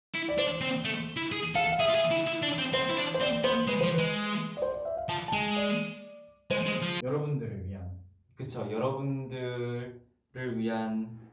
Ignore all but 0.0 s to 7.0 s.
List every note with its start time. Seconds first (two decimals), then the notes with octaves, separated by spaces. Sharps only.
0.14 E4
0.29 D5
0.38 D4 C5
0.61 C4
0.85 A3
1.17 E4
1.32 G#4
1.55 A4 F5
1.72 F5
1.79 G#4 E5
1.89 F4
1.95 G#4
2.11 E4
2.27 E4
2.42 D4
2.58 C4
2.73 C4 C5
2.90 E4
2.97 D4
3.14 C5
3.20 C4 D5
3.44 B3 C5
3.67 G#3 B4
3.81 F3 C5
3.94 G#3 B4
4.57 D5
4.62 C5
4.74 D5
4.85 E5
4.97 F5
5.09 F3 A5
5.28 A5
5.32 G#3 G#5
5.56 D5
6.51 G#3 C5
6.66 G#3
6.82 F3